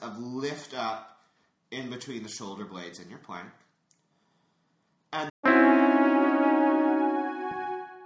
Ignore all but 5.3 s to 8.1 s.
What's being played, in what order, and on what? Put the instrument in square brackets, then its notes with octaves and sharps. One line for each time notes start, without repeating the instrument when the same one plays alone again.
[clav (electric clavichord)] C4 E4 [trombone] C#4 [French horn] D#4 [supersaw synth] F#4 G#5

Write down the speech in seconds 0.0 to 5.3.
of lift up in between the shoulder blades in your plank and